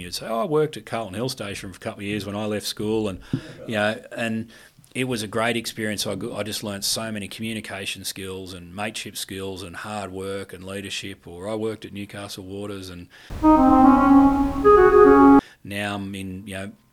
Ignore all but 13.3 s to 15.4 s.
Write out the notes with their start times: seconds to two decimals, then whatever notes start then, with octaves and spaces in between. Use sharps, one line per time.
13.44 D#4
13.57 C4
13.71 C4
13.84 C#4
13.98 C#4
14.65 G#4
14.77 F#4
14.91 G#4
15.05 C#4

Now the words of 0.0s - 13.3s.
You'd say, "Oh, I worked at Carlton Hill Station for a couple of years when I left school," and you know, and it was a great experience. I, I just learnt so many communication skills and mateship skills and hard work and leadership. Or I worked at Newcastle Waters, and